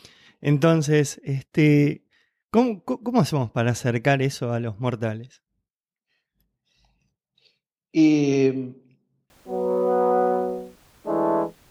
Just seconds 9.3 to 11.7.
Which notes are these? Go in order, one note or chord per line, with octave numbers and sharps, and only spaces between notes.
F#3 B3
E3 G#3 A3 D4 E4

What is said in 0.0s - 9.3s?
Entonces, este, ¿cómo, cómo- hacemos para acercar eso a los mortales? Y